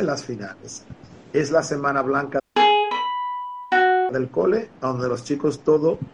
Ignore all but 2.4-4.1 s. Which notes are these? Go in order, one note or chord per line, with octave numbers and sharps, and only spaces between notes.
G#4
B5
F#4